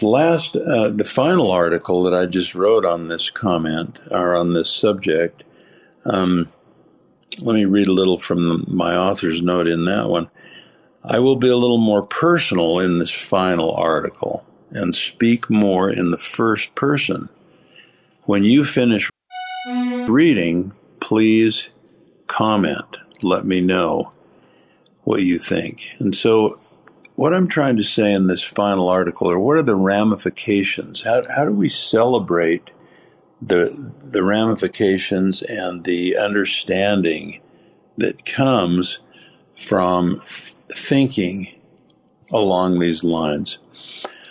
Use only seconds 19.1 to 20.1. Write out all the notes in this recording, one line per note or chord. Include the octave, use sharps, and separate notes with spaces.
F#5
B3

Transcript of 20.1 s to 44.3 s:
reading, please comment. Let me know what you think. And so, what I'm trying to say in this final article or what are the ramifications? How, how do we celebrate the, the ramifications and the understanding that comes from thinking along these lines.